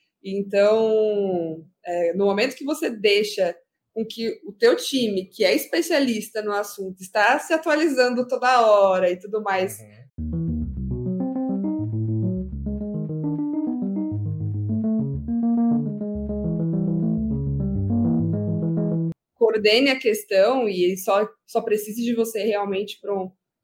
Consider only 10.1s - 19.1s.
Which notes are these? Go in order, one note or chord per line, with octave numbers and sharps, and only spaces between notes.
D#2
E3
D#2
C2
C2
B2
F#3
C4
C4
G3
D#4
A2
A2
A2
F#3
C#2
C#2
G#3
G#3
D#3
D#3
D4
D4
D#4
B3
G3
D#4
G#2
D#3
G#2
G#2
A3
A3
C#3
D2
A#3
A#3
A#3
D3
G#3
G#3
C#2
G#3
E3
E3
G3
E3
A3
C#2
C#3
C#2
G3
G2
A#3
E3
G#2
G#3
E3
E3
G#3
E3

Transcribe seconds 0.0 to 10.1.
Então, é, no momento que você deixa com que o teu time, que é especialista no assunto, está se atualizando toda hora e tudo mais, uhum.